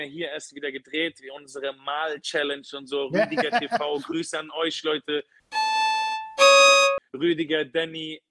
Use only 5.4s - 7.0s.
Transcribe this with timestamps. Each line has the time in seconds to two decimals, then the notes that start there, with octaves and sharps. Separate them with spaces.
5.53 A5
6.38 C#5 D#6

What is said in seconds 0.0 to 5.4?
ja hier erst wieder gedreht, wie unsere Mal-Challenge und so. Rüdiger TV, Grüße an euch, Leute.